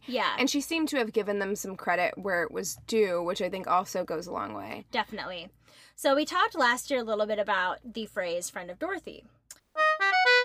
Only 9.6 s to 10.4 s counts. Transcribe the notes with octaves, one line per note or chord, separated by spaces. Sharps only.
D#5
G4
F#5
B4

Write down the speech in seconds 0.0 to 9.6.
Yeah. And she seemed to have given them some credit where it was due, which I think also goes a long way. Definitely. So we talked last year a little bit about the phrase friend of Dorothy.